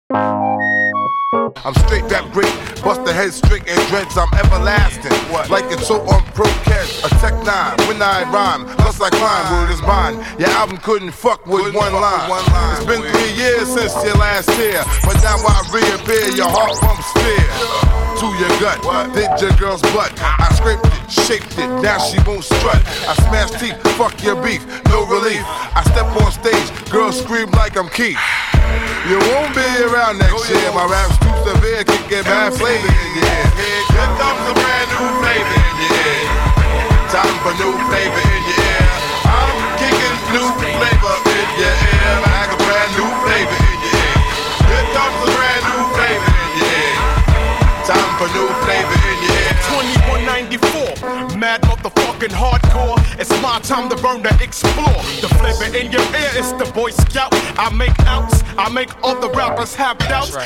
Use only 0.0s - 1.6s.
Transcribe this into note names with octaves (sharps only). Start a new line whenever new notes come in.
G#2 C4
G5
A#6
C#6
A#3 G#4 C#5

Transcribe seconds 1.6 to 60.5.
I'm straight rap great. Bust the head straight and dreads, I'm everlasting. Like it's so on pro cash, a tech nine. When I rhyme, plus I climb, word is mine. Your album couldn't fuck with one line. It's been three years since your last tear, but now I reappear, your heart pumps fear. To your gut, did your girl's butt. I scraped it, shaped it, now she won't strut. I smash teeth, fuck your beef, no relief. I step on stage, girls scream like I'm Keith. You won't be around next oh, year. My rap's too severe, kicking bad flavor in your ear. Here comes a brand new flavor in your ear. Time for new flavor in your ear. I'm kicking new flavor in your ear. Like a brand new flavor in your ear. Here comes a brand new flavor in your ear. Time for new flavor in your ear. 2194, mad motherfucking hardcore. It's my time to burn to explore. The flavor in your ear is the Boy Scout. I make outs, I make all the rappers have doubts.